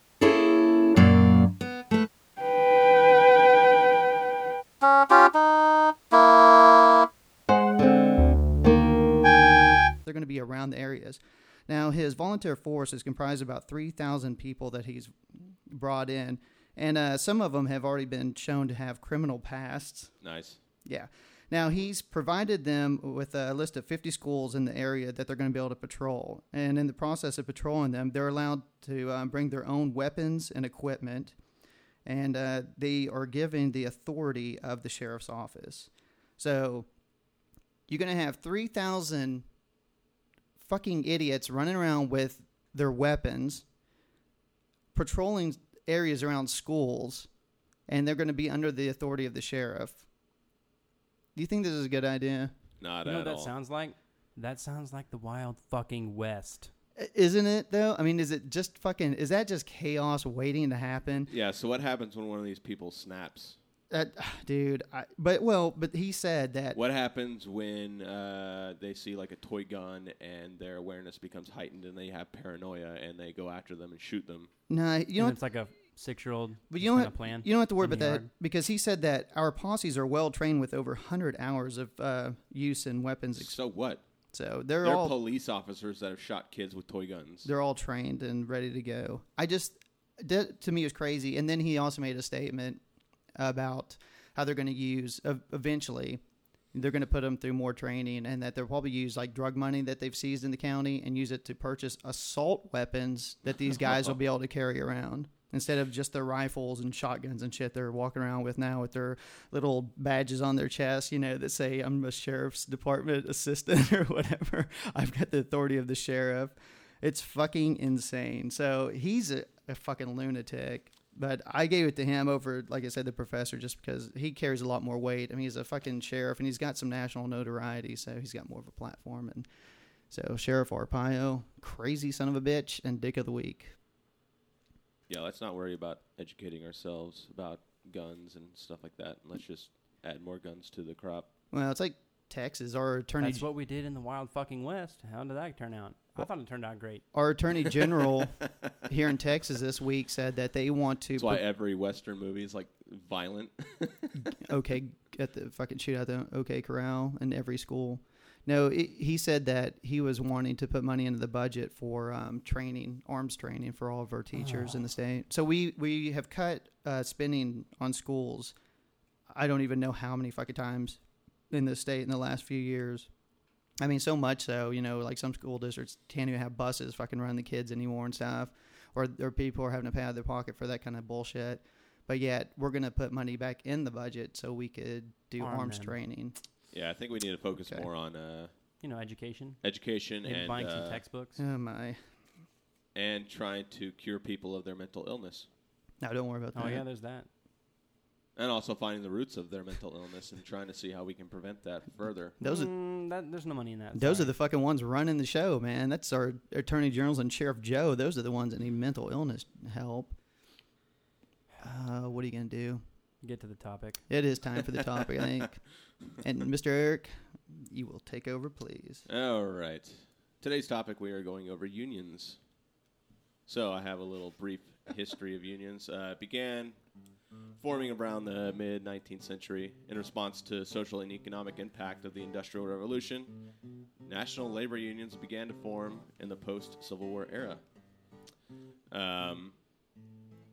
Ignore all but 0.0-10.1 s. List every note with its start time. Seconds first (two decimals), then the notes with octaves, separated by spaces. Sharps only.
0.21 A#3 C#4 E4 G#4 A4
0.96 F#2 A#2 F#3 A#3 D5
1.61 B3
1.91 A3 B4
2.42 B4 G5
4.82 C#4
5.10 C#4 F4 G4
5.34 D#4
6.12 A#3 E4
7.49 G#3 C5 F#5
7.79 D3 C4
8.18 D2
8.64 D#3 A#3
9.24 G5 G#5